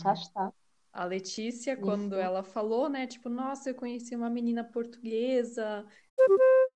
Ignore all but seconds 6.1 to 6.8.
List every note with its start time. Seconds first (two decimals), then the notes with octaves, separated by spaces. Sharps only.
6.19 C5
6.28 G4
6.38 C5